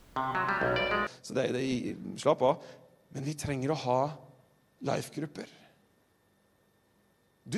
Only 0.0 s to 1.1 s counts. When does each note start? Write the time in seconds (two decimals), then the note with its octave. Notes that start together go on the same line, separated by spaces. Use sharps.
0.16 C3
0.35 F#3
0.49 G3
0.61 B1
0.76 D5
0.91 G#3